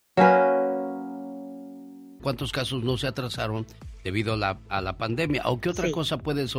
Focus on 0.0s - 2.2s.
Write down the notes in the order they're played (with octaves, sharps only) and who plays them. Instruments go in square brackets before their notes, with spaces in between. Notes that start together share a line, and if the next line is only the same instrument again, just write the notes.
[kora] F#3 A#3 C#4 B4